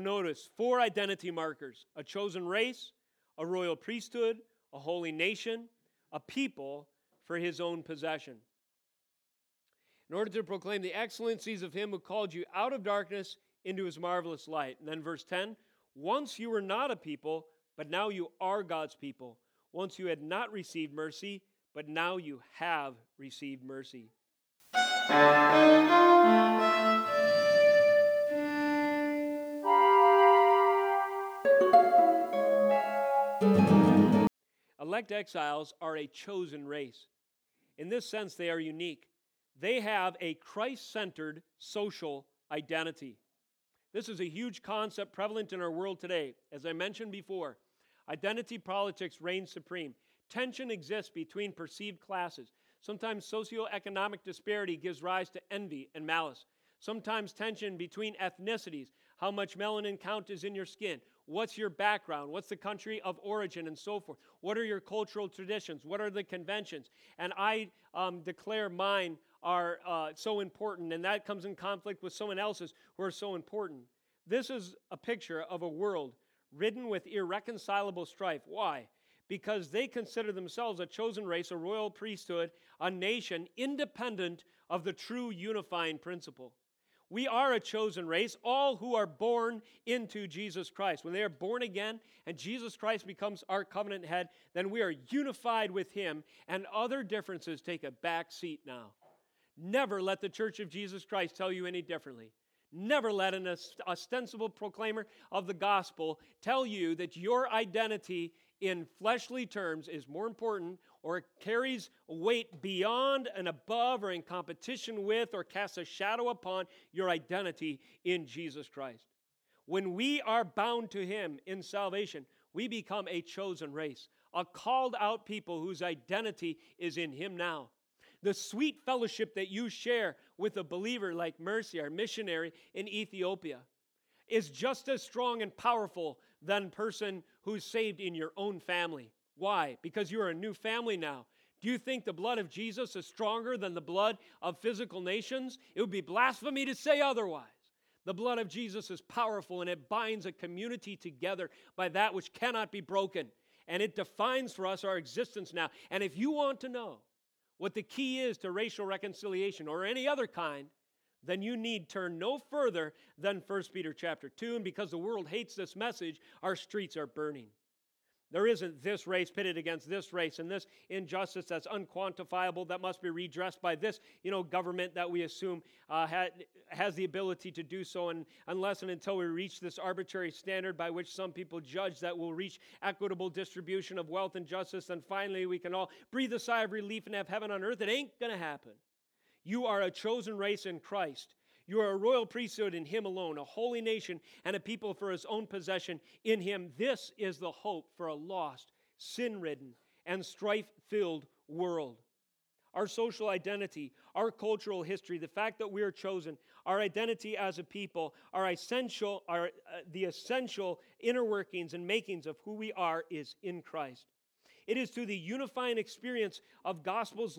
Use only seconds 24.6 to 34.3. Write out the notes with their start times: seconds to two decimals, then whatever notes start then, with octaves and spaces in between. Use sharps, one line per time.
24.74 F#5
25.09 D3
25.52 D#4
25.88 F4
26.24 A3
26.60 E5
27.11 D5
28.31 D4
29.64 G4 F5 A#5 B5
31.45 C#5
31.61 F#4
31.73 F5
31.98 E4
32.33 G#3 C#5
32.69 C#5 E5 F5 G#5
33.41 G3 G#4 A4 B4
33.54 G2 F3 A3 C4 G#5
33.67 E3 F3 G3 A#3 D#4
33.83 F3 G3 B3 D#4
33.97 G#3
34.12 A#3 C#4 D#4 A4